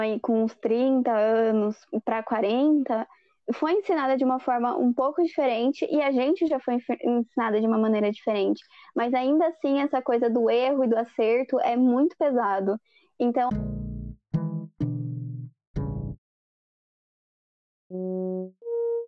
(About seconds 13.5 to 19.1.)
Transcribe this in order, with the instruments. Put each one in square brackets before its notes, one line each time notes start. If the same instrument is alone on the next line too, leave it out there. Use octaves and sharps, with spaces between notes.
[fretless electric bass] A#1 D3 G#3
D#3 E3 G#3
B2 D3 E3 D4
E1 A1 G2 C#3
[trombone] F#3
A#4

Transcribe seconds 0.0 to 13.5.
aí com uns 30 anos para 40 foi ensinada de uma forma um pouco diferente e a gente já foi ensinada de uma maneira diferente. Mas ainda assim, essa coisa do erro e do acerto é muito pesado. Então,